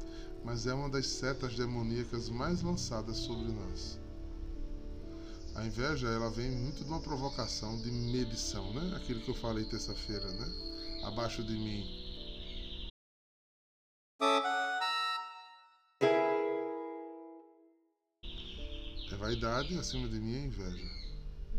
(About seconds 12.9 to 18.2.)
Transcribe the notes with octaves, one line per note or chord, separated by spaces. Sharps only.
C#4 A4 E5 D6 D#6
F#5
A#5 E6
E4 G#4 A#4 B4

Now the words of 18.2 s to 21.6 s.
é vaidade, acima de mim é inveja.